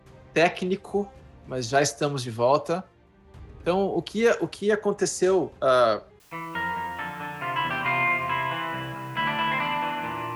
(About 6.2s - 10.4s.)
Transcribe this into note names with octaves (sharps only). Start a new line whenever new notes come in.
E3
F2 A#4
F2
D3 A4
D3
C3 F4
E4
E2
G4
C3 F4
C3
C3 E4
E3
C2
C2
D2 E4
D4
D2 E4
C4
E2 D4
E3
A#2